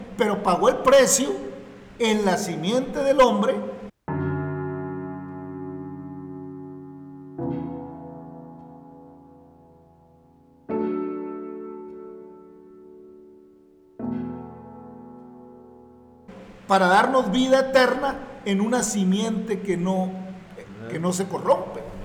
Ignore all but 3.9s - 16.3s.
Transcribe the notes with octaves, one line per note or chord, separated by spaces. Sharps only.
F#2 D3 F#3
E2 C#3 E3
F#3 A3 D4 A4
E2 B2 A3